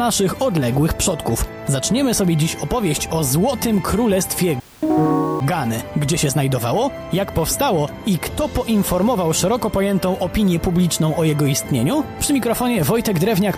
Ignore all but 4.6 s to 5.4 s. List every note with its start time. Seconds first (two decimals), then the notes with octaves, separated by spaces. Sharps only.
4.83 D#4
4.90 F#4
4.97 D#3
5.05 C#4